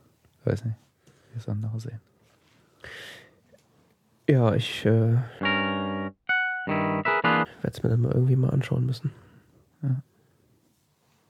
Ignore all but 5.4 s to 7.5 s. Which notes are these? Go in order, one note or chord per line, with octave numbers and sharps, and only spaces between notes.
G2 C#4 A#4
F#5
G2 D#3 E4
G#4 A#4 B4 E5
E3 A#3 D4 F4 G#4 B4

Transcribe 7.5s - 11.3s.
es mir dann mal irgendwie mal anschauen müssen. Ja.